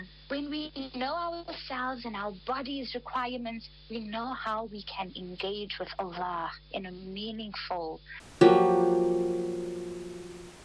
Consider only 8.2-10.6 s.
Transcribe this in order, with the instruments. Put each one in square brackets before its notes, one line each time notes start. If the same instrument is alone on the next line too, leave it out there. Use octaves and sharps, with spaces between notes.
[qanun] F3 F#3 A#3 G4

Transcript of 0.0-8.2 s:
when we know ourselves and our body's requirements, we know how we can engage with Allah in a meaningful